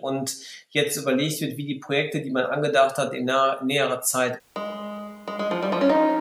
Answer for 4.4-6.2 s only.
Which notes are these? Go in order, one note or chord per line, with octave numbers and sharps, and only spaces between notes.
G#3
G#3
G#3
F3
G3
F3
C#4
D#4